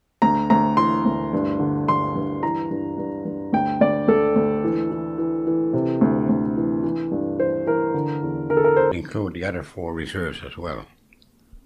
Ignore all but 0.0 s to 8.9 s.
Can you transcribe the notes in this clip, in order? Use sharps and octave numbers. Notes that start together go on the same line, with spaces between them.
D2 A#5
D2 A#5
E3 C6
D2
G2
D3
G2 C6
G2
E3 A#5
G2
G2
G2
D2 G5
D2 D5
D2 A4
D2
E3
E3
E3
E3
C3
D2
D2
E3
E3
G2
E3 C5
E3 A#4
D3
E2
D3 A#4
A4
A#4
C5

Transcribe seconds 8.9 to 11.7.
include the other four reserves as well.